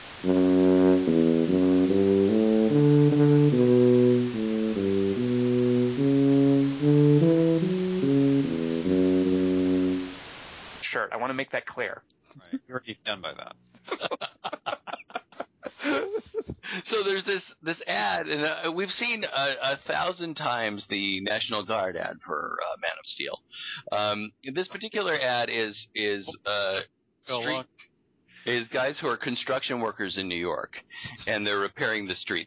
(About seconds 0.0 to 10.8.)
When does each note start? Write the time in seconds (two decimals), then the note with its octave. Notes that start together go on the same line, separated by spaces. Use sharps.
0.25 F#2
1.07 E2
1.48 F#2
1.89 G2
2.29 A2
2.70 D3
3.12 D3
3.52 B2
4.34 A2
4.75 G2
5.16 B2
5.98 C#3
6.80 D3
7.21 E3
7.62 F#3
8.02 C#3
8.43 E2
8.85 F#2
9.25 F#2